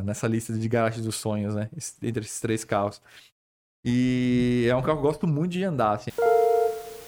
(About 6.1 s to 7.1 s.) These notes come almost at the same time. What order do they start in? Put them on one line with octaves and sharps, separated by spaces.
A#4 F5 A4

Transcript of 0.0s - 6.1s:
nessa lista de garagem dos sonhos, né? Entre esses três carros. E é um carro que eu gosto muito de andar, assim.